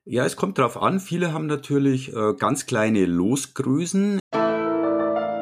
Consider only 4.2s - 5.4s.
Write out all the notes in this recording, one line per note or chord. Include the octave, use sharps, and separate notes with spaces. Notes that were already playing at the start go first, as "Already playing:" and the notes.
A2 E3 A3 E4 E5
E5
A#4
D5
D5
F5